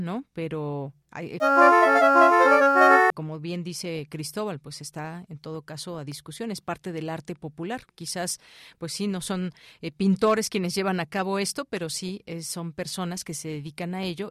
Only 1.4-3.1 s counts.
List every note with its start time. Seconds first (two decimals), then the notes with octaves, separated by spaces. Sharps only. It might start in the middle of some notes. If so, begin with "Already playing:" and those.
1.41 C#4 D#5
1.57 F4 D5
1.72 A4
1.82 E5
1.86 C#4
1.95 F5
2.01 C#4 E5
2.15 F4
2.21 E5
2.31 A4
2.40 C5
2.45 C#4
2.51 D5
2.60 C#4 C#5
2.75 F#4
2.81 D#5
2.90 A4